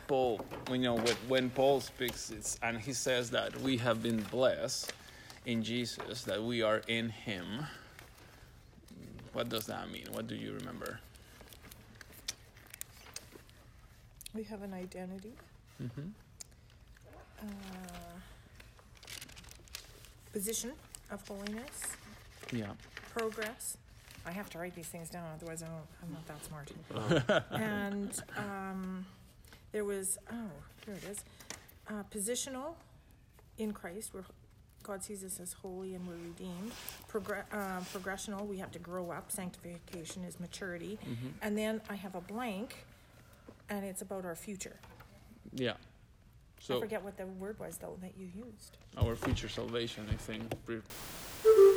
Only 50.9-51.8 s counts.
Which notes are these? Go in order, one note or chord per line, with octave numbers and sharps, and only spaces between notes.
A4
G4